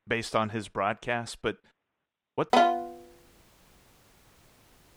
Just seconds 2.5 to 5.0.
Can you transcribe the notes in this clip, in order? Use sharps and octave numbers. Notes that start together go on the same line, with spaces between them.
B3 F4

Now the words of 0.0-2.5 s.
based on his broadcast, but what